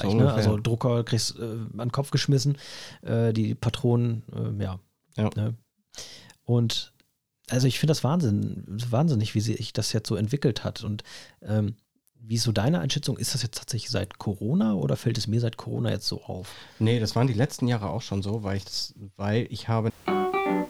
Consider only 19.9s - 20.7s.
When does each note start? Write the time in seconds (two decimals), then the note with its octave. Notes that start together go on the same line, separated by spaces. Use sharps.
20.08 G2 F#4
20.34 G4
20.46 F#3 B3 D4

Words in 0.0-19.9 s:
so ne? Also Drucker kriegst äh, an den Kopf geschmissen, äh, die Patronen, äh, ja. Ja. Ne? Und also ich finde das Wahnsinn, wahnsinnig, wie sich das jetzt so entwickelt hat. Und ähm, wie ist so deine Einschätzung? Ist das jetzt tatsächlich seit Corona oder fällt es mir seit Corona jetzt so auf? Nee, das waren die letzten Jahre auch schon so, weil ich, das, weil ich habe